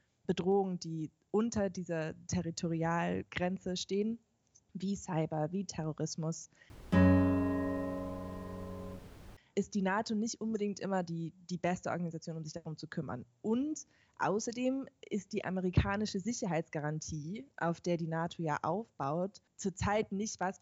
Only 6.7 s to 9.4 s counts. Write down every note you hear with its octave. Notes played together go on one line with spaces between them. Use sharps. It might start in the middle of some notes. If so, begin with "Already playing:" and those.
F#2 G#3 B4